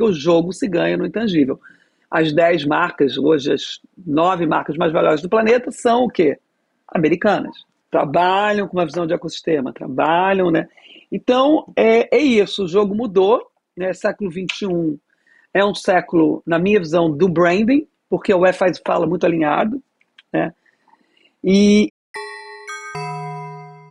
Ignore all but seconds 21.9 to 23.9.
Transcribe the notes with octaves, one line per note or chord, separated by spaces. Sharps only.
G#4 A5 A#6 B6
D#6 G6 C#7
D#3 B5 C7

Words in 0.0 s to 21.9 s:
o jogo se ganha no intangível. As 10 marcas, hoje as 9 marcas mais valiosas do planeta são o quê? Americanas. Trabalham com uma visão de ecossistema, trabalham, né? Então, é, é isso, o jogo mudou, né? Século XXI é um século, na minha visão, do branding, porque o Wi-Fi fala muito alinhado, né? E,